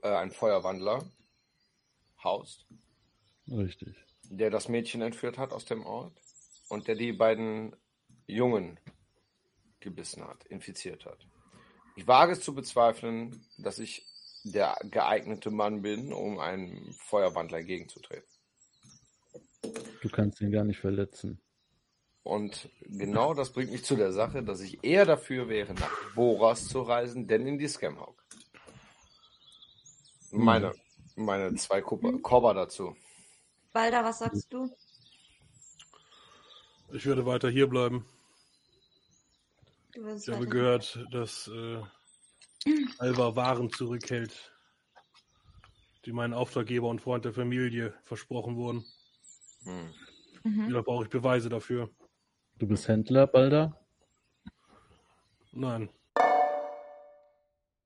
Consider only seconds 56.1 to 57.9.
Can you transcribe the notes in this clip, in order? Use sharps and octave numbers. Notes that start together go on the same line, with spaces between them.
D5 F#5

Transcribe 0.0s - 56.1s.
äh, ein Feuerwandler haust, Richtig. der das Mädchen entführt hat aus dem Ort und der die beiden Jungen gebissen hat, infiziert hat. Ich wage es zu bezweifeln, dass ich der geeignete Mann bin, um einem Feuerwandler entgegenzutreten. Du kannst ihn gar nicht verletzen. Und genau das bringt mich zu der Sache, dass ich eher dafür wäre, nach Boras zu reisen, denn in die Scamhawk. Meine, meine zwei Kobber dazu. Balda, was sagst du? Ich würde weiter hier bleiben. Ich habe gehört, dass äh, Alva Waren zurückhält, die meinen Auftraggeber und Freund der Familie versprochen wurden. Hm. Mhm. Da brauche ich Beweise dafür. Du bist Händler, Balda? Nein,